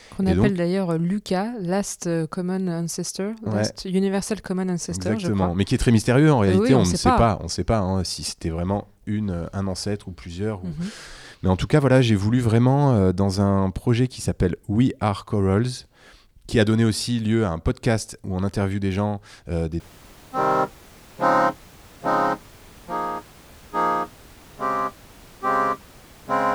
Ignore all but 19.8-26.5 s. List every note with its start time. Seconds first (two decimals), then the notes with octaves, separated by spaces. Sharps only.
20.33 C3 D#3 G3 C4
21.19 C#3 F3 G#3 C4 D#4
22.03 C#3 F3 G#3 C4 D#4
22.88 F3 A#3 D#4 G#4
23.73 F3 A#3 D#4 G#4
24.57 C#3 G#3 C4 G4
25.43 C#3 G#3 C4 G4
26.27 C#3 G#3 C4